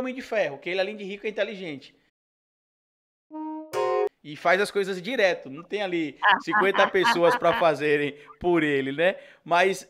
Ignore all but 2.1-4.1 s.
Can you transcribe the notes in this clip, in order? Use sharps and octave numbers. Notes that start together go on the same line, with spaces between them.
D#4
F#4 G#4 A#4 C5